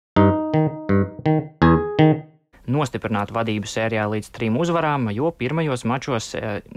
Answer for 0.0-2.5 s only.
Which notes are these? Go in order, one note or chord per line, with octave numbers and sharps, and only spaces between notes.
G2 D#4
D#3
G2
D#3
E2 G#4
D#3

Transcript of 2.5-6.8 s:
nostiprināt vadību sērijā līdz trim uzvarām, jo pirmajos mačos e,